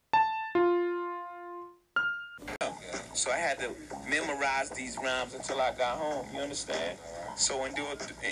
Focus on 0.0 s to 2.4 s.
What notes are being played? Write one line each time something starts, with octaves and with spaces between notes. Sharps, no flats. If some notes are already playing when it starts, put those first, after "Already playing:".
A5
F4
F6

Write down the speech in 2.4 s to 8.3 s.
So I had to memorize these rhymes until I got home. You understand? So and do it,